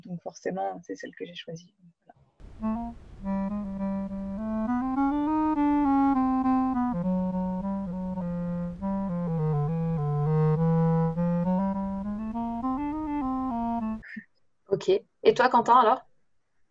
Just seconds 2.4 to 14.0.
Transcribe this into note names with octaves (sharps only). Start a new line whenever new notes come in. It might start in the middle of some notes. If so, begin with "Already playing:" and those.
A3
A#3
G3
G#3
G3
G3
G3
A3
B3
C4
C#4
D4
D#4
D4
C#4
C4
C4
B3
F3
F#3
F#3
G3
F3
F#3
F#3
F3
G3
F3
E3
D#3
D3
E3
D3
D#3
E3
F3
F#3
G3
G3
G#3
A3
A#3
C4
D4
D#4
D4
C4
A#3
A3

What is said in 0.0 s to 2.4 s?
Donc, forcément, c'est celle que j'ai choisie.